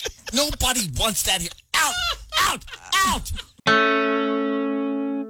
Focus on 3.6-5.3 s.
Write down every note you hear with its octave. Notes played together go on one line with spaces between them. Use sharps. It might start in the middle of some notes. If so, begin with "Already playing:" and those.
A3 C#4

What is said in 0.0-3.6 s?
nobody wants that here. Out, out, out."